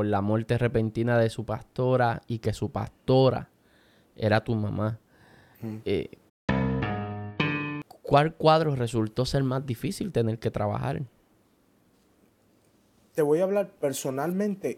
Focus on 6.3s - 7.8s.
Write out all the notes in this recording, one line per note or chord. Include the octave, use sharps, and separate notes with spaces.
C2
G#2
D3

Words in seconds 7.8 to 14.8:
¿Cuál cuadro resultó ser más difícil tener que trabajar? Te voy a hablar personalmente